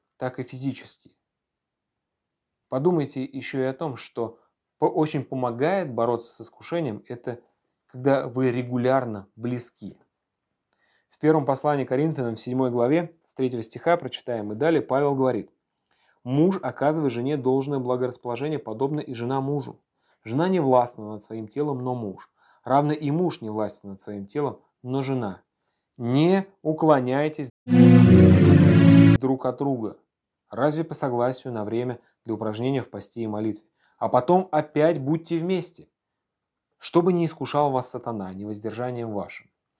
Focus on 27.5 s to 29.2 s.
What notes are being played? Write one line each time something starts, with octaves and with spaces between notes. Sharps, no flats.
A#2 F3 B3
F#2 D#3 F#3
G2 D3 F3 C4
A2 E3 C#4